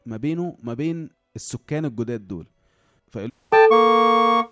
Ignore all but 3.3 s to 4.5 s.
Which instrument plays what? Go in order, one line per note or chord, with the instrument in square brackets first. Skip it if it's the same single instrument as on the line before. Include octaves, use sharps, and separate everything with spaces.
[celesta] A4 [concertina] G5 A5
[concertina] A#3 C#6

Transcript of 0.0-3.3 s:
ما بينه ما بين السكان الجداد دول. فيقول